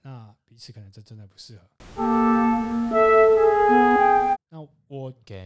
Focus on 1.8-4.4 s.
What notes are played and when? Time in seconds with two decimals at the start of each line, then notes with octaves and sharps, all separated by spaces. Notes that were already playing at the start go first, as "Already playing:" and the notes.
1.98 A#3 G4 A4
2.63 A#3
2.93 A4 E5
3.36 G#4
3.68 B3
3.98 G5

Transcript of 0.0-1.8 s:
那彼此可能这真的不适合。